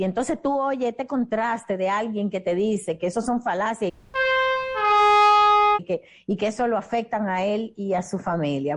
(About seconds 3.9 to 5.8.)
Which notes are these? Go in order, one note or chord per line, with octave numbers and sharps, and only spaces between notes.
C5
G#4